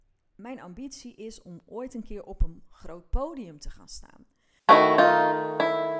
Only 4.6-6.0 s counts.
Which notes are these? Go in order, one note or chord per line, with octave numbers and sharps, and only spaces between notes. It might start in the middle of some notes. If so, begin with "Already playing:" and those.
D#3 F#3 A3 E4 F#4
D#4 F4
E4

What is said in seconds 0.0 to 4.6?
mijn ambitie is om ooit een keer op een groot podium te gaan staan.